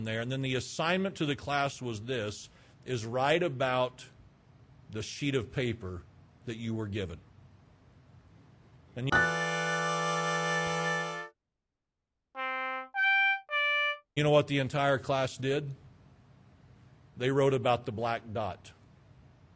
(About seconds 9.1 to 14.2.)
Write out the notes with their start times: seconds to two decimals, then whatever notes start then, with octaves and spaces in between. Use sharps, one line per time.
9.12 E3 F4 A4 D5 F#6 A6
12.37 C4
12.96 G5
13.51 D5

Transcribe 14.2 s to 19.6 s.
you know what the entire class did? They wrote about the black dot.